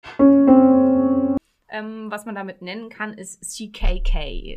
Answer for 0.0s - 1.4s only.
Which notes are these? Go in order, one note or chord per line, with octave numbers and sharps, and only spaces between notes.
C#4
C4